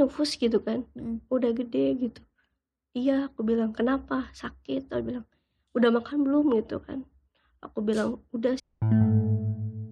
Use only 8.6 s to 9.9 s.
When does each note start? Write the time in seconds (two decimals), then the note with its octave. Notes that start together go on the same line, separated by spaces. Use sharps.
8.82 A2
8.91 A3
9.01 G#2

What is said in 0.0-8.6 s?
nufus gitu kan. Hmm. udah gede gitu. Iya aku bilang kenapa? Sakit. Aku bilang udah makan belum? Gitu kan. Aku bilang udah